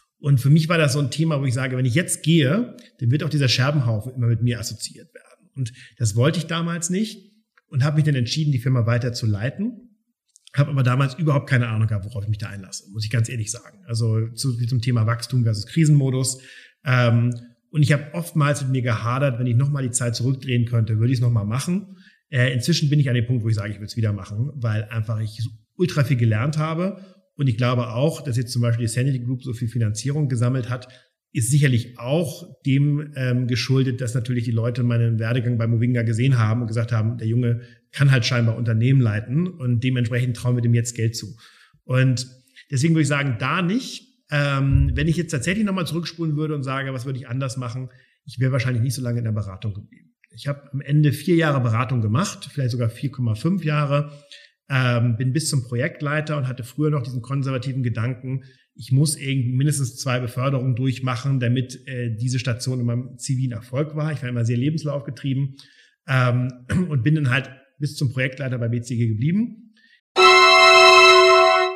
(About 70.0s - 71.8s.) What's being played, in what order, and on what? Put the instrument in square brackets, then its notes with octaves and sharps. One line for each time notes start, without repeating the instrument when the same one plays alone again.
[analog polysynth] F#4 E5 [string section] C6 E6